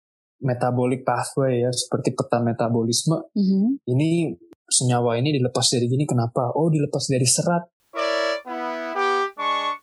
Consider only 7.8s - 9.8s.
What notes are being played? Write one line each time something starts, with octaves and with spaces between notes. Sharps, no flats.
E4 A#4 C#5 D5
B3 E4
B3 E4 G4
G#3 D4 C#6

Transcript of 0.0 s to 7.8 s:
metabolic pathway ya, seperti peta metabolisme. Mm -hmm. Ini senyawa ini dilepas dari gini kenapa? Oh dilepas dari serat.